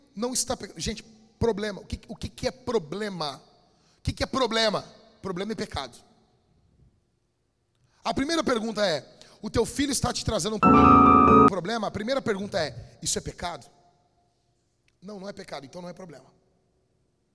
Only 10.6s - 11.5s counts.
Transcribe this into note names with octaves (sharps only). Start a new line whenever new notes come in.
E2 C#3 F#3 A3 E6
D6
D#6
D6
C#3 F#3 A3 D#6